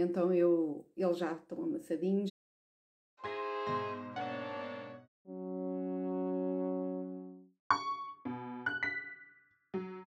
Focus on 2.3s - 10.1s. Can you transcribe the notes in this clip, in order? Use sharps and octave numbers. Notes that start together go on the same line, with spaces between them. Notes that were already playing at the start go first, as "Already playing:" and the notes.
D#4 E4 G#4 C5 C6 G#6 A#6
G#2 B2 C6 A#6
A#3 C4 D4 C#5 F#5
F#3 C#4
C#6
B2
F#6
B6
F#3